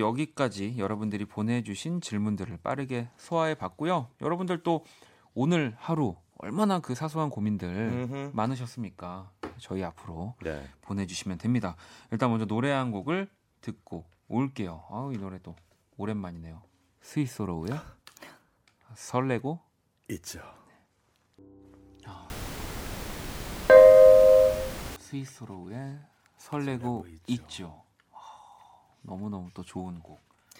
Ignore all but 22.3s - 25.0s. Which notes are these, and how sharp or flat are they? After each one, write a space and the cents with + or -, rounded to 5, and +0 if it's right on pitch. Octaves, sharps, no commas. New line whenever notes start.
C5 +0 D#5 +0